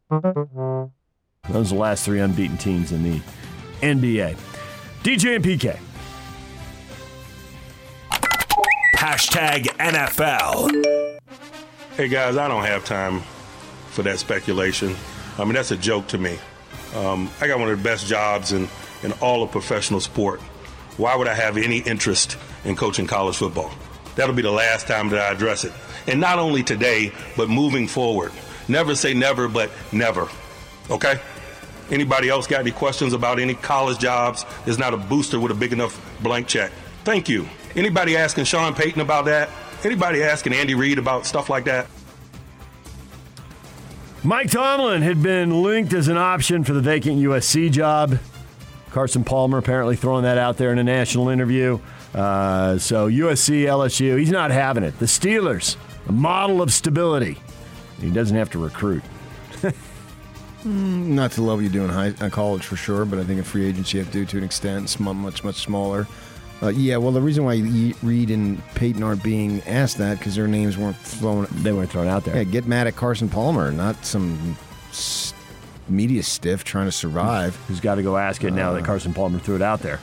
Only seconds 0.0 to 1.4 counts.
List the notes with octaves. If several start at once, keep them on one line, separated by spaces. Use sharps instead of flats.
D#3
F#3
D3
C3